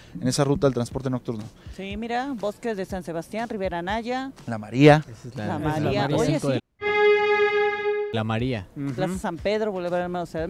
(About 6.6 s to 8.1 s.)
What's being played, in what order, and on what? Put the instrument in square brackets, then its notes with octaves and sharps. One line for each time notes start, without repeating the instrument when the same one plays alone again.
[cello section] G#4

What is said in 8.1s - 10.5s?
la María. Plaza San Pedro, Boulevard Hermano Cerdán.